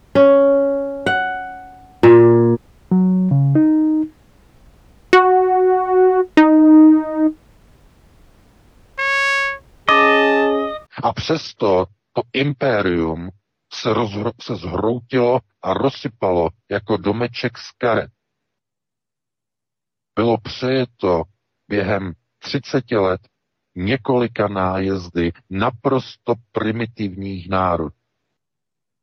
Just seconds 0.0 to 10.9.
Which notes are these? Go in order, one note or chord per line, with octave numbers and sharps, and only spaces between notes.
C#4
F#5
A#2
F#3
C#3
D#4
F#4
D#4
C#5
C#4 G#4 D#5 A5 D6